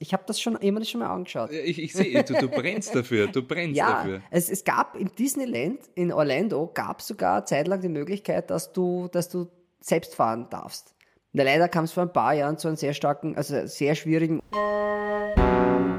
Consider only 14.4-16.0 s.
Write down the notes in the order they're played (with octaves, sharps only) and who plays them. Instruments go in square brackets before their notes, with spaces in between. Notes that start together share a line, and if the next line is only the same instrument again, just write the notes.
[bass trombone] G#3 [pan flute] D#5 [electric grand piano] C6
[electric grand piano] A#1 F#3 [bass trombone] B2 [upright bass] C#4 [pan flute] G4